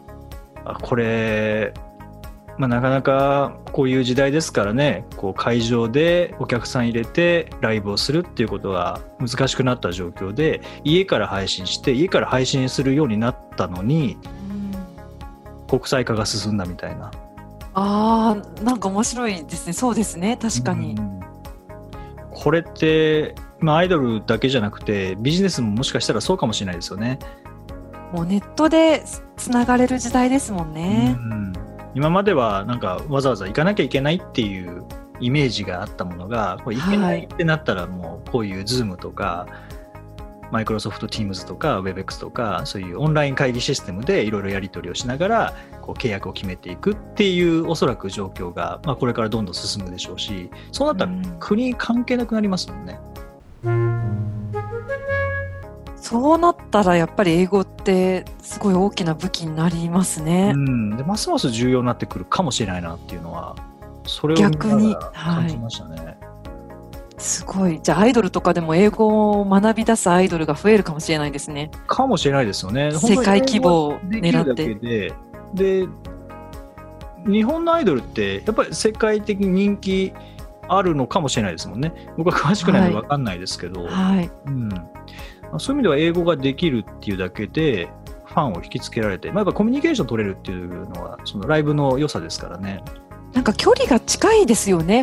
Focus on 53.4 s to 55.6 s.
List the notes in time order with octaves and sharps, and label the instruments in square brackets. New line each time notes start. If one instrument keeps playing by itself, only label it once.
[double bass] A#2 [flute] F4
[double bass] G#2
[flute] G#4
A#4
C#5
[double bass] F#2 [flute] C#5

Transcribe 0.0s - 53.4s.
あこれ、まあ、なかなかこういう時代ですからね、こう会場でお客さん入れてライブをするっていうことが難しくなった状況で、家から配信して、家から配信するようになったのに、うん国際化が進んだみたいな。ああ、なんか面白いですね。そうですね。確かにう。んこれって、まあ、アイドルだけじゃなくてビジネスももしかしたらそうかもしれないですよね。もうネットでつながれる時代ですもんね。うん今まではなんかわざわざ行かなきゃいけないっていう イメージがあったものがこれ行けないってなったらもうこういう Zoom とか マイクロソフト Teams とか WebEx とかそういうオンライン会議システムでいろいろやり取りをしながらこう契約を決めていくっていうおそらく状況が、まあ、これからどんどん進むでしょうしそうなったらうん国関係なくなりますもんね。